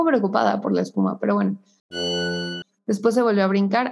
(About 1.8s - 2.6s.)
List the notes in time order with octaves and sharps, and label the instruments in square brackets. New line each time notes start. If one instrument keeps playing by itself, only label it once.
[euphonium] F2 [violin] F#6